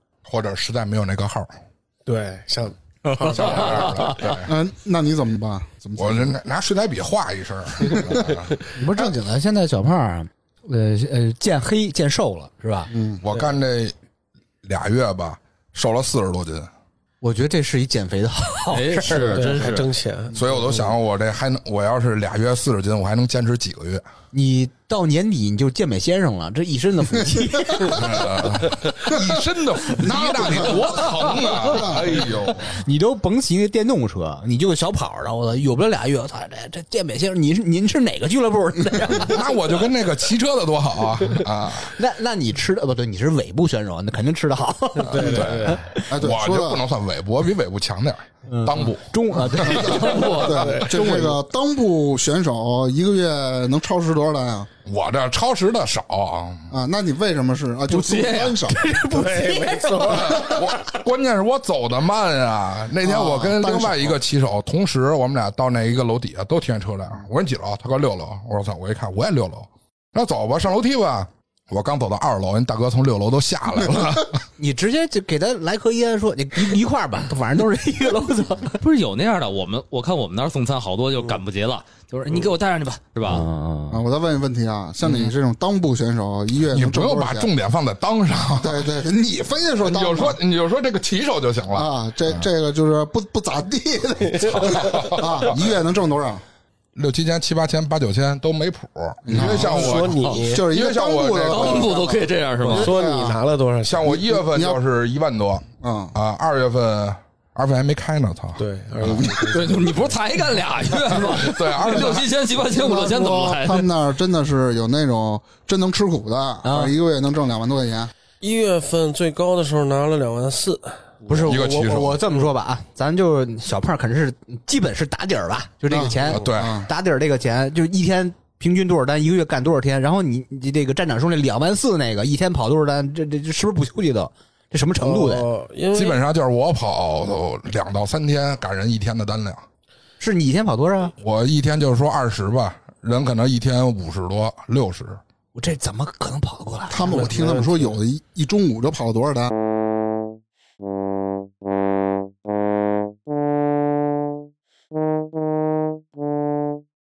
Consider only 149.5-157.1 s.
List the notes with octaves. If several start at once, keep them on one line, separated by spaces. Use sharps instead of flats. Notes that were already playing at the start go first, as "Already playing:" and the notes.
Already playing: A2
G2
G2
G#2
D3
D#3
D#3
D3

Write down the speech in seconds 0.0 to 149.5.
或者实在没有那个号，对，像嗯，那你怎么办？怎么我拿拿水彩笔画一身，你不是正经的，现在小胖儿，呃呃，见黑见瘦了是吧？嗯，我干这俩月吧，瘦了四十多斤，我觉得这是一减肥的好哎，事儿。对还是真是。挣钱，所以我都想，我这还能，我要是俩月四十斤，我还能坚持几个月？你到年底你就健美先生了，这一身的腹肌。一身的腹肌， 那得多疼啊！哎呦，你都甭骑那电动车，你就小跑的，我操，有不了俩月，我操，这这健美先生，您是您是哪个俱乐部的？那我就跟那个骑车的多好啊啊！那那你吃的不对，你是尾部选手，那肯定吃的好。对对对，哎，对，我就不能算尾部，我比尾部强点儿裆部。中啊， 对，对，就这个裆部选手一个月能超时多少单啊？我这超时的少啊，啊，那你为什么是啊？就送单少，对，没错。我关键是我走的慢啊。那天我跟另外一个骑手，同时我们俩到那一个楼底下都停车辆。我说你几楼？他说六楼。我说操！我一看我也六楼，那走吧，上楼梯吧。我刚走到二楼，人大哥从六楼都下来了。你直接就给他来颗烟，说你一一块儿吧， 反正都是一个楼层。不是有那样的？我们我看我们那儿送餐好多就赶不及了，就是你给我带上去吧，是吧？啊，我再问一个问题啊，像你这种裆部选手，一月你不用？把重点放在裆上，对对，你非得说裆你就说你就说这个骑手就行了。啊，这这个就是不不咋地的啊，一月能挣多少？六七千、七八千、八九千都没谱。因为像我，说你就是因为像我这个裆部都可以这样是吗？说你拿了多少？像我一月份就是一万多嗯，啊，二月份二月份还没开呢，操！对，对，你不是才干俩月吗？对二六七千、七八千、五六千怎么来他？们那儿真的是有那种真能吃苦的，一个月能挣两万多块钱。一月份最高的时候拿了两万四，不是我一个骑手我我这么说吧啊，咱就小胖肯定是基本是打底儿吧，就这个钱，啊对啊打底儿这个钱，就一天平均多少单，一个月干多少天，然后你你这个站长说那两万四那个一天跑多少单，这这这是不是不休息的？这什么程度的？哦因为基本上就是我跑两到三天赶人一天的单量，是你一天跑多少啊？我一天就是说二十吧，人可能一天五十多、六十。我这怎么可能跑得过来？他们我听他们说，有的一一中午就跑了多少单？